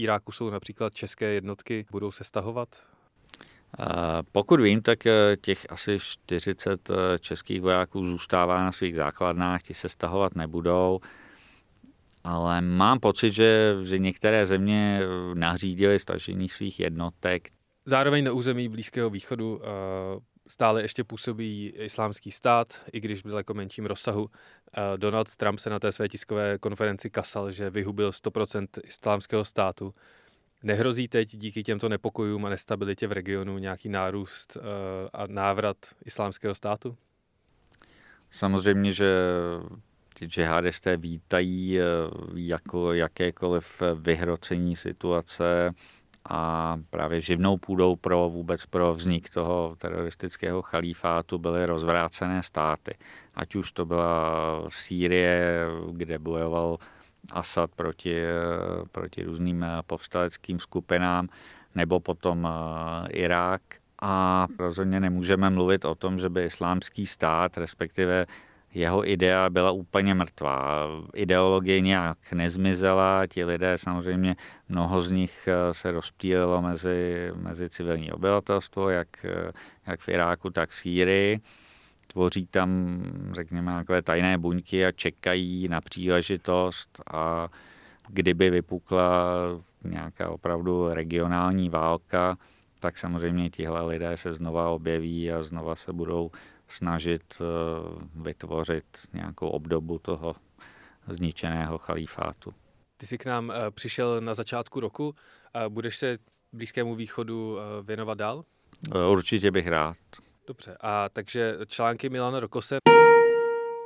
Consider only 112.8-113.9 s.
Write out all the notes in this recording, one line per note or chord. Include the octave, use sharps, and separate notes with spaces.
A#4